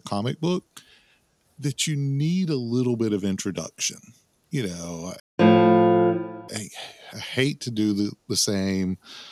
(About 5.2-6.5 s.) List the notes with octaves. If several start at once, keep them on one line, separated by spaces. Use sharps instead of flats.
A2 F3